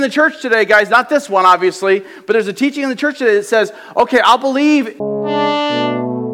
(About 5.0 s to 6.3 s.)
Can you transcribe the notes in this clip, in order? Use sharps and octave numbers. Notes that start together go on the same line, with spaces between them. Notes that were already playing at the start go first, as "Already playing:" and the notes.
Already playing: C#3 G#3
D4
B2 A3